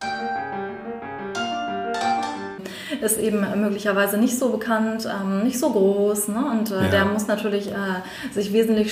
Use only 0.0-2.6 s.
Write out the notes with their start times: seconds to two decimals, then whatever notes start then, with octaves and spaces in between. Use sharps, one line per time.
0.01 D2 G5
0.18 A#3
0.35 C#3
0.52 G3
0.69 D2
0.85 A#3
1.02 C#3
1.18 G3
1.35 A#2 F5
1.51 D4
1.68 G3
1.84 A#3
1.94 A5
2.01 A#2 G5
2.18 D4
2.23 A5
2.35 G3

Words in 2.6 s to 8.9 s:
ist eben möglicherweise nicht so bekannt, nicht so groß ne? und äh, der muss natürlich äh, sich wesentlich